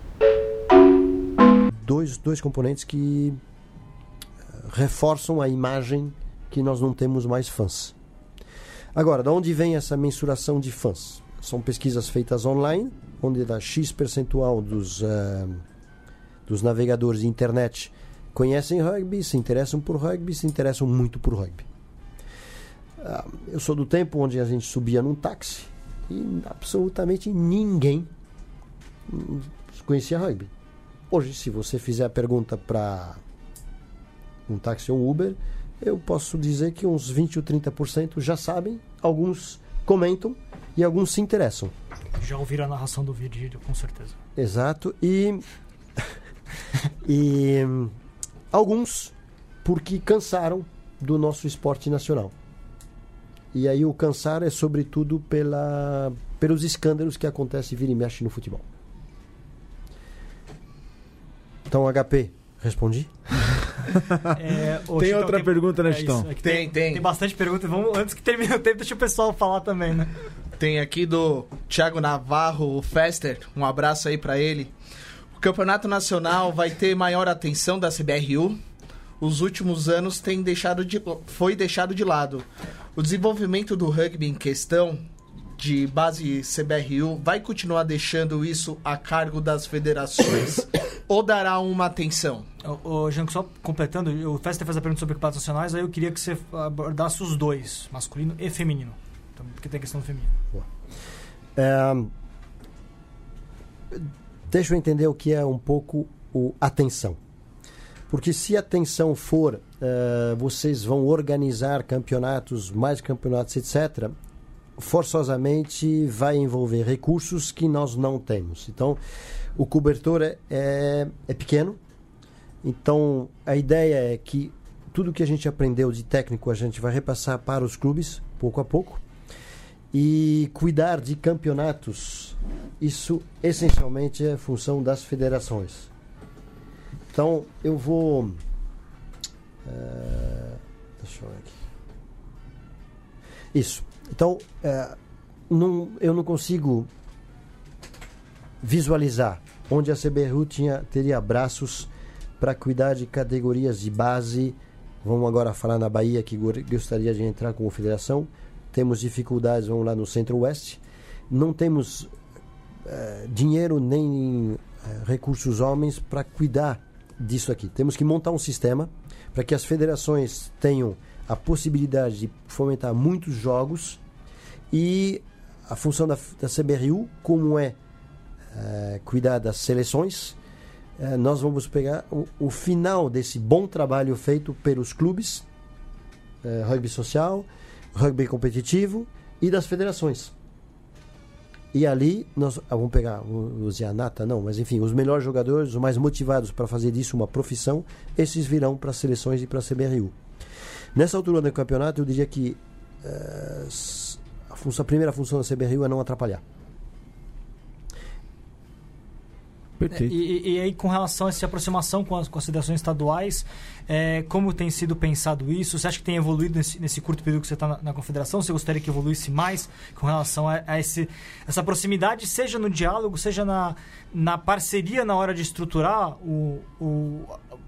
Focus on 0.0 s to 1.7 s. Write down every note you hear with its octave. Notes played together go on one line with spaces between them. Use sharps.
A4 C#5
C#4 F4 F#4 E5 F#5 B5
G#3 B3 D#4 B4 C6